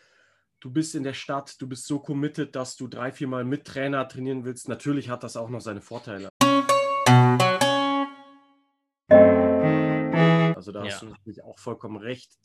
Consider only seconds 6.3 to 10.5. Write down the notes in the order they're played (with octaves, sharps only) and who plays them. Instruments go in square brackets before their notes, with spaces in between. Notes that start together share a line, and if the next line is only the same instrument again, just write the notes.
[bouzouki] C#4
C#5
B2
F#3
C#4
[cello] F#2 [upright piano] A3 C4 [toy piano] D#5 G5
[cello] D#3
[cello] E3 G#4 [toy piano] D#4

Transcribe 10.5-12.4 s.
Also da ja. hast du natürlich auch vollkommen recht.